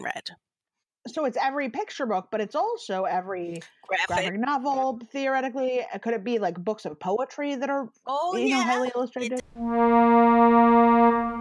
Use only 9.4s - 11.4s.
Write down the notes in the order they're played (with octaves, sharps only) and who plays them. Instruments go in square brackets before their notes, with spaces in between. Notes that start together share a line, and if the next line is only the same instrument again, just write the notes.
[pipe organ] A#3